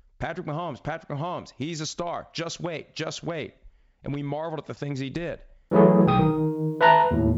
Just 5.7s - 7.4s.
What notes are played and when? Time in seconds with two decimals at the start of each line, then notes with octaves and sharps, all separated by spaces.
5.71 E3 F#3 A3 E4 G#4
6.07 B1 G5 D#6
6.19 D#3
6.81 B4 E5 A5 A#5 F#6
7.11 D#2 A2